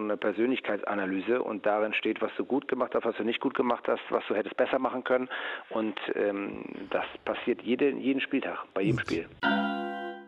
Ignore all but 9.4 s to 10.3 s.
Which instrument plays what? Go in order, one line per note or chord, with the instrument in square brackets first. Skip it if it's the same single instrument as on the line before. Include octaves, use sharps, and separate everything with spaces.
[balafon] G#3 C#4 [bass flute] F4 [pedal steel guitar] B4 F5 G5